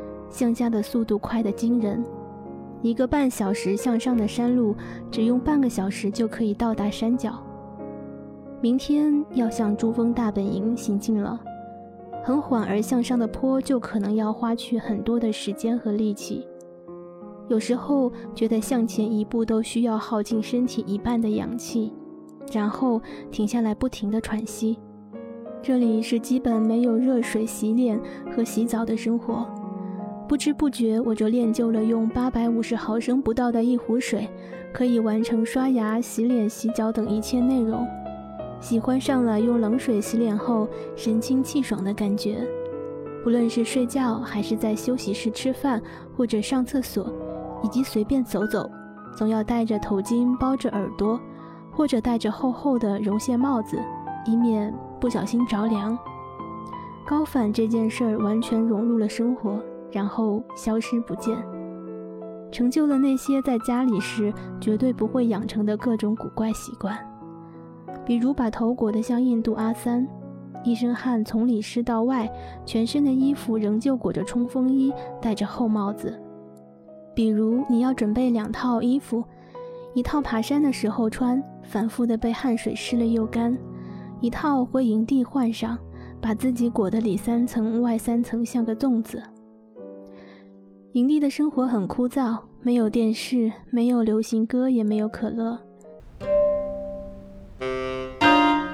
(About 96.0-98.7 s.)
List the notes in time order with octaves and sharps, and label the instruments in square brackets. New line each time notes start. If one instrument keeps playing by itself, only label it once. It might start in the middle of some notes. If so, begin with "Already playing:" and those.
[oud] G3 C4
[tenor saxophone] C3
[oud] F#3 D#4 C#5 [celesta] D4 D#6 [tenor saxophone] F4 [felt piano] A#5 G6